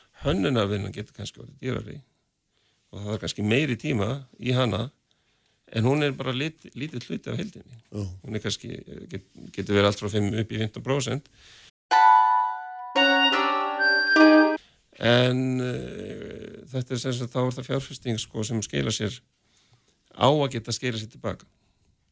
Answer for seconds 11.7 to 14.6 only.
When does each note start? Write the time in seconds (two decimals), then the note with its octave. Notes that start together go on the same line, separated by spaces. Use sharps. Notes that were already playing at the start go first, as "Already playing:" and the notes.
11.91 F#5 A5 B5
12.96 C#4 C#5 F#5 A#5
13.32 C#4 D4 G4 D5 E6
13.79 G6
14.16 D#4 G4 G#4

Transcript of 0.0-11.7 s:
Hönnunarvinnan getur kannski orðið dýrari og það er kannski meiri tíma í hana en hún er bara lit, lítið hluti af heldinni oh. hún er kannski, get, getur verið allt frá 5 upp í 15%